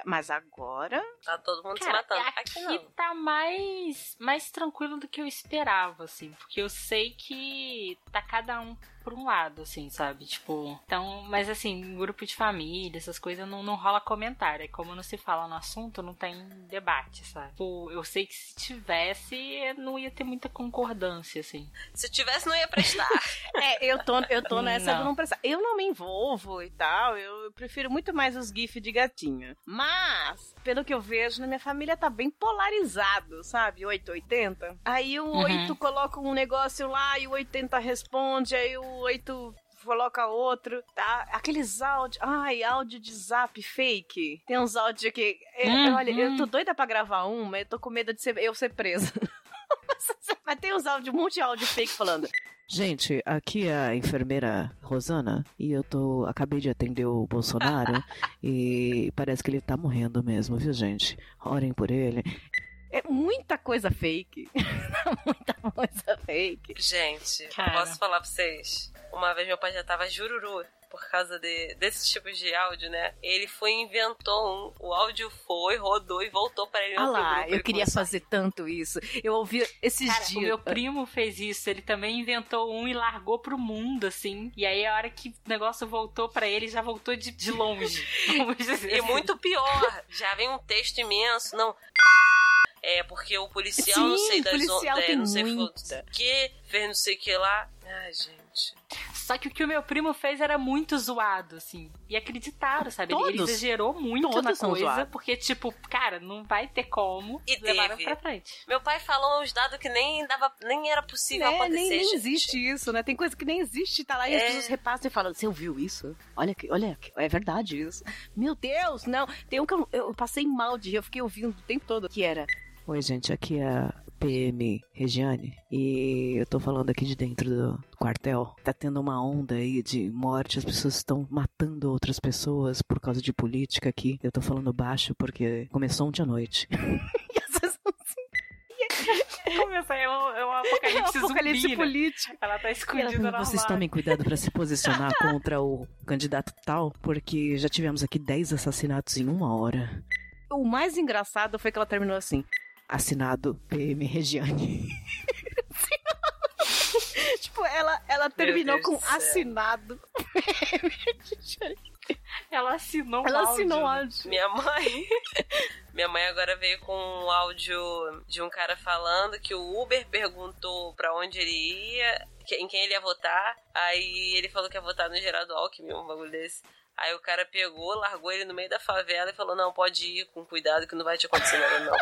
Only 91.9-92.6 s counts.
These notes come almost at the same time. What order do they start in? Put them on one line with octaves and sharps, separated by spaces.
C7 F#6 D6 C#6